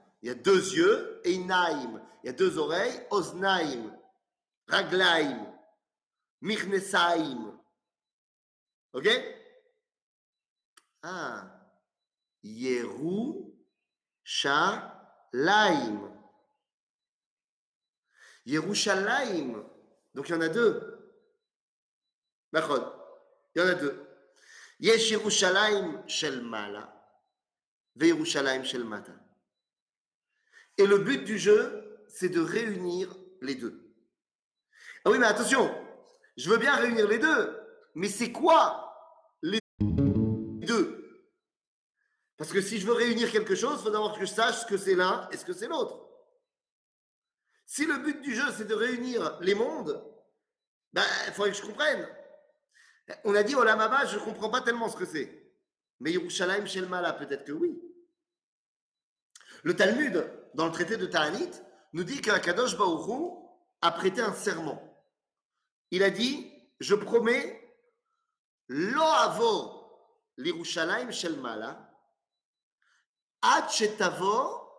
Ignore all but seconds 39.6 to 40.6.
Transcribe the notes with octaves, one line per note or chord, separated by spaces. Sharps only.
G#2
E2
C#3
G2
A2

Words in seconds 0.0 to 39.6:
il y a deux yeux. Einaim, il y a deux oreilles. Oznaim, Raglaim, Mirnesaim. Ok? Ah. Yeru Shalaim. Yerushalayim. Donc il y en a deux. D'accord. Il y en a deux. Yesh Yerushalayim shel mala. Yerushalayim. Et le but du jeu, c'est de réunir les deux. Ah oui, mais attention, je veux bien réunir les deux, mais c'est quoi les